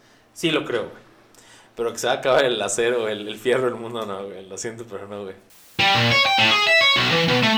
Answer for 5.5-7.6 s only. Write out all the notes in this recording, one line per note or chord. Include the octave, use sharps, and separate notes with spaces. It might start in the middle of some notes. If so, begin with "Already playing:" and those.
G3
A#2
C#5
G5
A2
G#4
E5
C#5
B1
E3
B2
A3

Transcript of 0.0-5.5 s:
sí lo creo, güey. Pero que se va a acabar el acero, el, el fierro del mundo, no, güey. Lo siento, pero no, güey.